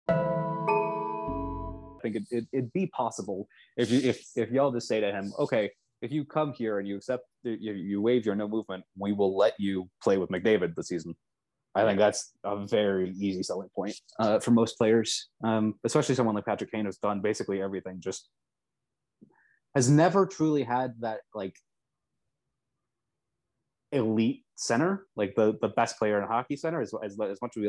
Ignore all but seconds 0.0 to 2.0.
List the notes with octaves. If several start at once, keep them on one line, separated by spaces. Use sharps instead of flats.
D#3 E3 F#3 A3 E4 C5 E5
G#4 A5
F1 C#4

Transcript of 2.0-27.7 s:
think it, it, it'd be possible if you if if y'all just say to him, okay, if you come here and you accept you, you waive your no movement, we will let you play with McDavid this season. I think that's a very easy selling point uh, for most players, um, especially someone like Patrick Kane who's done basically everything. Just has never truly had that like elite center, like the the best player in hockey center. As, as, as much as we